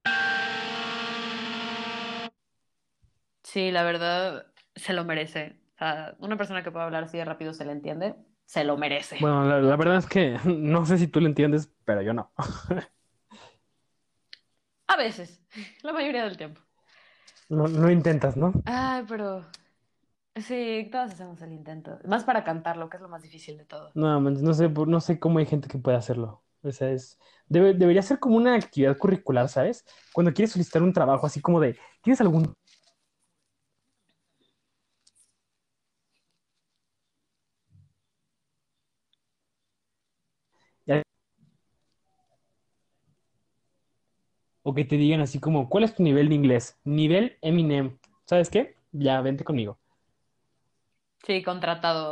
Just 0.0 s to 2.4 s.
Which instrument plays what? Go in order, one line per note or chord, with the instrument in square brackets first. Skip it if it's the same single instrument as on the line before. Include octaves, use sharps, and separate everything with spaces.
[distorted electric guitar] A3 A#3 [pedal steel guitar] G5